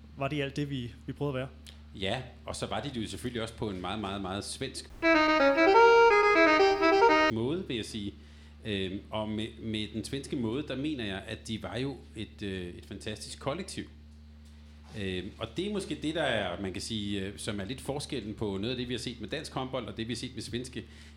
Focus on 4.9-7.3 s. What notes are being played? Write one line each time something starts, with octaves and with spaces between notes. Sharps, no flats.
E4
D#4
D#4
C#4
E4
G4
A#4
G#4
G#4
E4
D#4
G4
E4
G4
A#4
D#4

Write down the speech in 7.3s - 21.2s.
måde, vil jeg sige. Øhm, og med, med den svenske måde, der mener jeg, at de var jo et, øh, et fantastisk kollektiv. Øhm, og det er måske det, der er, man kan sige, øh, som er lidt forskellen på noget af det, vi har set med dansk håndbold, og det, vi har set med svenske.